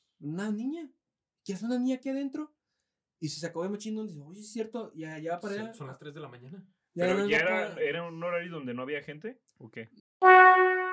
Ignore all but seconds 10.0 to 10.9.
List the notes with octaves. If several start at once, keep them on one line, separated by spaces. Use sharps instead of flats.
F#4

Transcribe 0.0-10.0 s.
una niña. ¿Qué hace una niña aquí adentro? Y se sacó de machín de onda y dice, oye, es cierto. Y allá para allá. Son, son las 3 de la mañana. Ya Pero no ya era, era un horario donde no había gente, ¿o qué?